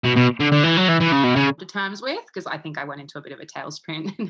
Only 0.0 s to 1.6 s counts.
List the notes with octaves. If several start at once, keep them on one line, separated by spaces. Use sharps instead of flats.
B2
B2
D3
D3
E3
F#3
E3
E3
C#3
B2
C#3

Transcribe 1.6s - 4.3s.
to terms with because I think I went into a bit of a tailspin and